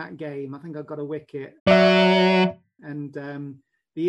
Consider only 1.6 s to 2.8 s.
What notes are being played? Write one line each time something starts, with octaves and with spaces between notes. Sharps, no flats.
F#3 D5 E5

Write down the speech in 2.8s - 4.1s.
And um, the